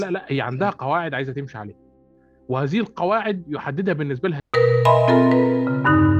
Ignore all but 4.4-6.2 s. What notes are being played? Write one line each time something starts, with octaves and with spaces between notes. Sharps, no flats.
B2 A#4 B4
D#5 E5 G#5 B5 C6
C4 F4 A4 A#4 A#5
B4
C#3
E2 G2 D3 D#4